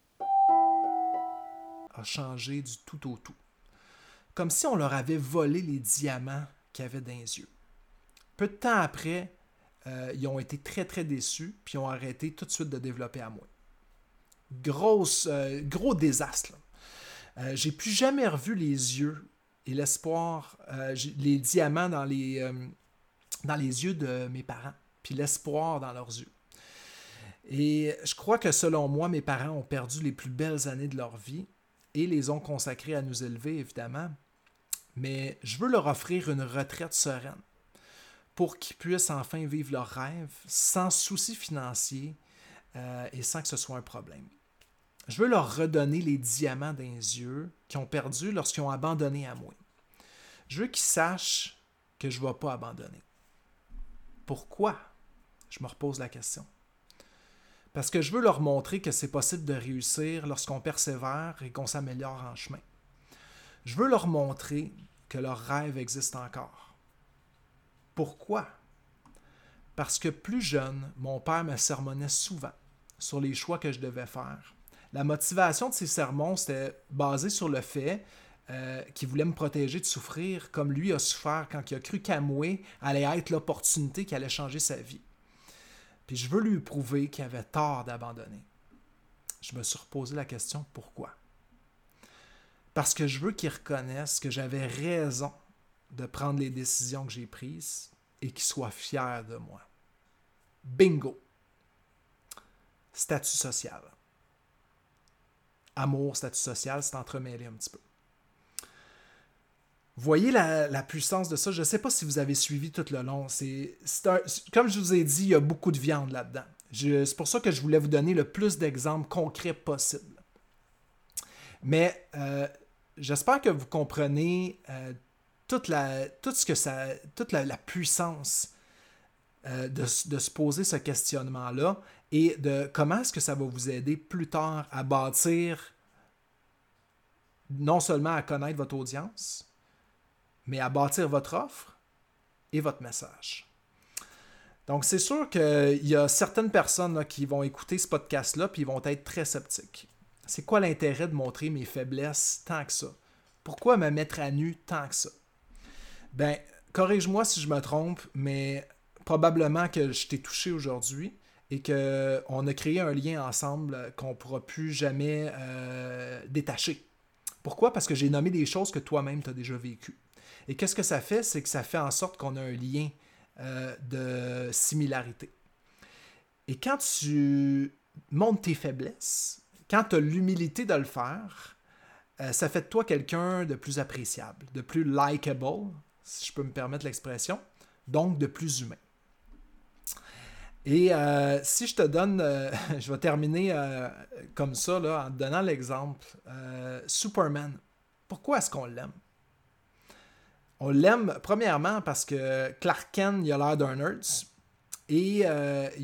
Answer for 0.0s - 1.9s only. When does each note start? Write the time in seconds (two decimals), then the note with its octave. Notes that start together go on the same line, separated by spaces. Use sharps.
0.20 G5
0.49 E4
0.84 F#5
1.14 B5